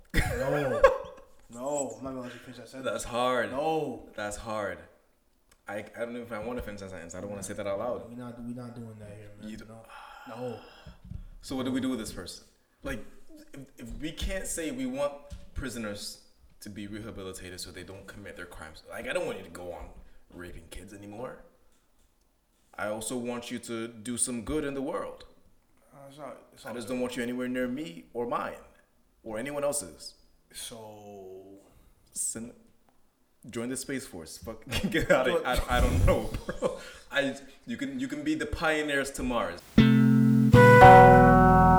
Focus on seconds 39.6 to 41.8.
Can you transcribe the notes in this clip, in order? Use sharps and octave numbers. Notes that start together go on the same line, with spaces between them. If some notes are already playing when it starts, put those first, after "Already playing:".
C3 A3
A#2 C#3 G3 B4
E1 B2 F#3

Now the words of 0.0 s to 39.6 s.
no, no, no. I'm not gonna let you finish that sentence. That's hard. No, That's hard. I, I don't know if I want to finish that sentence. I don't want to say that out loud. we not we not doing that here, man. You do- no, no. So what do we do with this person? Like, if, if we can't say we want prisoners to be rehabilitated so they don't commit their crimes. Like, I don't want you to go on raping kids anymore. I also want you to do some good in the world. Uh, it's not, it's I just don't want you anywhere near me or mine or anyone else's. So Send, join the space force. Fuck, get out of. I, I don't know, bro. I you can you can be the pioneers to Mars.